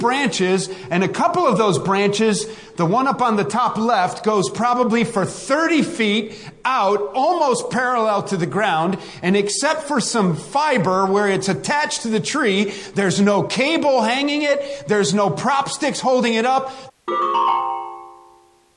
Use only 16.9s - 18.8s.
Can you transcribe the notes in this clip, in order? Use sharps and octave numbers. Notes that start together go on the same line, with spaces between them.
F4 G#4 C5 D6 E6
C#6 D#6
A#5 C6
G5 A5